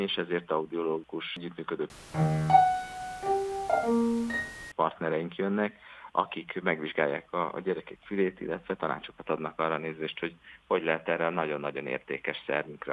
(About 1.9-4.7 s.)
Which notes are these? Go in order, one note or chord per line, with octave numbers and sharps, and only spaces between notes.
D#2
F#5
G4
F5
A#3
A#6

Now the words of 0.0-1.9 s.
és ezért audiológus együttműködő